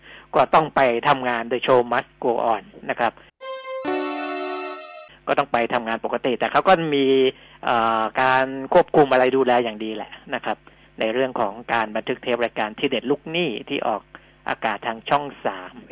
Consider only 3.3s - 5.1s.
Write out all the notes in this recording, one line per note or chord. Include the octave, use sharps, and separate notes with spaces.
C5
D4 F#4 D#5 F5 E6